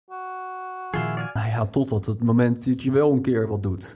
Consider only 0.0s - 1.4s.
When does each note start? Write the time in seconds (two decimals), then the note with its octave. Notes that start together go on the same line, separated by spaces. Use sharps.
0.11 F#4
0.94 A#2 D#3 F3 E4 F4 G#4
1.17 D5 F5 G#5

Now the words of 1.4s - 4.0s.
Nou ja, totdat het moment dat je wel een keer wat doet.